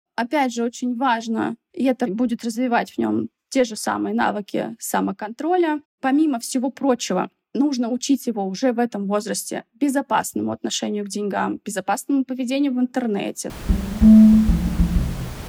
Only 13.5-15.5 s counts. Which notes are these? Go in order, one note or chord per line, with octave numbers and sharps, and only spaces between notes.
G3
A3
G3
E3
D3
E3
C3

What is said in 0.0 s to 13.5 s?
Опять же, очень важно, и это будет развивать в нем те же самые навыки самоконтроля. Помимо всего прочего, нужно учить его уже в этом возрасте безопасному отношению к деньгам, безопасному поведению в интернете.